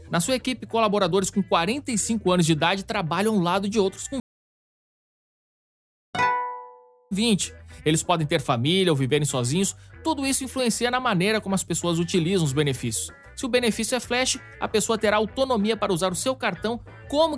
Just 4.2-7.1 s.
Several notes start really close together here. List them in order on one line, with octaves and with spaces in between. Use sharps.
F#5 B4 A5